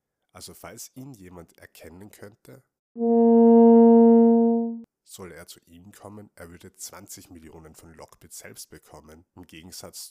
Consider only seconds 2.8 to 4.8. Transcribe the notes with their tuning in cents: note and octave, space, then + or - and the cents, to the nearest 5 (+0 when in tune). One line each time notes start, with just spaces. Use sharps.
A#3 -15